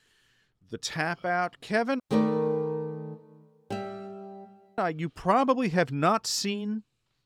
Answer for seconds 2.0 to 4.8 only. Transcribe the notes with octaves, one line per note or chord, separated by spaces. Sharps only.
D#3 A3 A#4 B4 D5
G3 E5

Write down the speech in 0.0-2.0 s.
The tap out. Kevin,